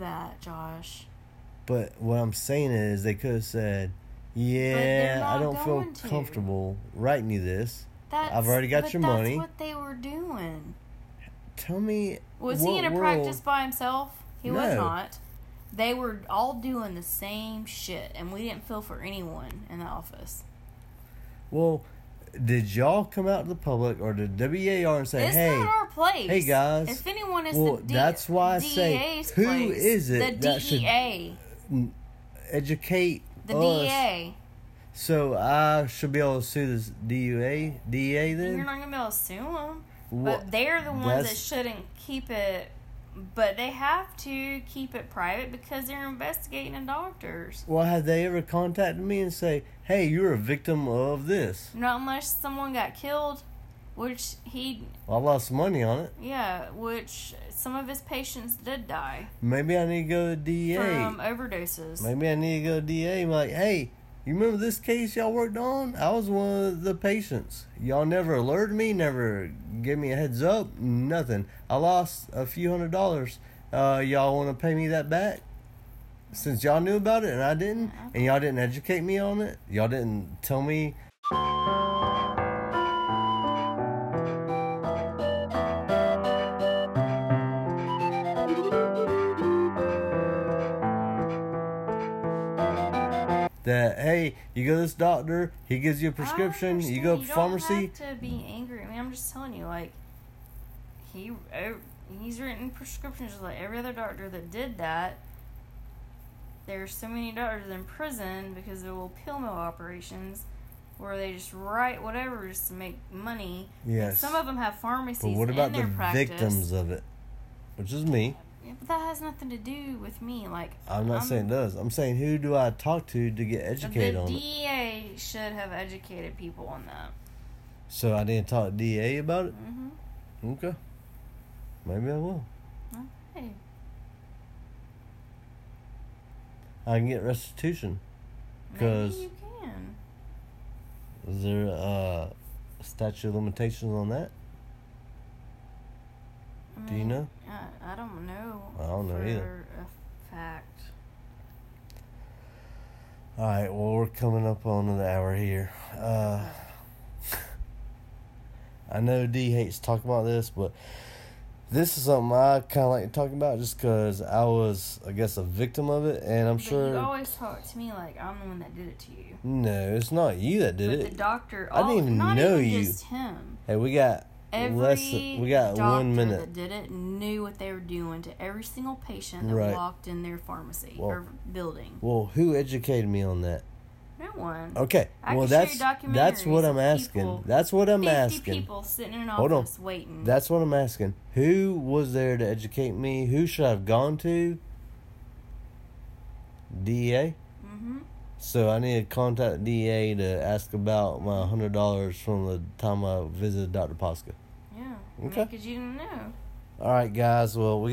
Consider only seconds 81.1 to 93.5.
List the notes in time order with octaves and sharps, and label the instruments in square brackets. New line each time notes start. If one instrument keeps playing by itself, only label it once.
[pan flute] D6
[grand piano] D2 [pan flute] C6
[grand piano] G3
A1
A1
[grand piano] F4 [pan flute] B5
[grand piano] A2
D4
B2
E3
[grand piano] E3 [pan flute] G5
[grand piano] F1 [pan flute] E5
[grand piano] F1 [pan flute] D5
[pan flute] F5
[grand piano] E2 [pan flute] E5
[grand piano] G3 [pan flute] E5
[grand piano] B3 [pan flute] D5
[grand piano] G3 [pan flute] D5
[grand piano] C3 [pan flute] E5
[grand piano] C3
F3
[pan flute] B5
[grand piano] F3 [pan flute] A5
[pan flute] G5
F5
[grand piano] B3 [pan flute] E5
[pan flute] E4
F4
G4
[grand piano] G3 [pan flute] A4
[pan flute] A4
[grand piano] G2 [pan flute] G4
[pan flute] E4
[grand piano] G2 [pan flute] F4
[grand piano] F2 [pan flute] C5
[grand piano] E3
E3
A2
E3
E3
A3
E3
[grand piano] F2 [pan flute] E5
[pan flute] F5
[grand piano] B3 [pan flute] G5
[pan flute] F5
[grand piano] F3 [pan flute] F5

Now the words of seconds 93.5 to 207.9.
that, hey, you go to this doctor, he gives you a prescription, you go to don't pharmacy. have to be angry. I mean, I'm just telling you, like he uh, he's written prescriptions like every other doctor that did that. There's so many doctors in prison because of little pill mill operations where they just write whatever just to make money. And Yes. some of them have pharmacies But what about the practice. victims of it? Which is me. Yeah, but that has nothing to do with me. Like I'm not saying it does. I'm saying who do I talk to to get educated on it? DEA should have educated people on that. So I didn't talk to DA about it? hmm Okay. Maybe I will. Hey, I can get restitution. maybe 'Cause- you can. Is there a statute of limitations on that? I Do you know? I, I don't know. I don't know either. A fact. Alright, well, we're coming up on an hour here. Uh, I know D hates talking about this, but this is something I kind of like talking about just because I was, I guess, a victim of it, and I'm but sure. you always talk to me like I'm the one that did it to you. no, it's not you that did but it. the doctor, I didn't even know even you. Just him. Hey, we got Every less. Than, we got doctor one minute. that did it knew what they were doing to every single patient that Right. walked in their pharmacy Well- or building. Well, who educated me on that? No one. Okay. I well, that's that's what I'm asking. people- That's what I'm 50 asking. people sitting in an Hold on. office waiting. That's what I'm asking. Who was there to educate me? Who should I have gone to? DEA. mm-hmm. So I need to contact DEA to ask about my hundred dollars from the time I visited Dr. Posca. Yeah. Okay. Because you didn't know. All right, guys. Well, we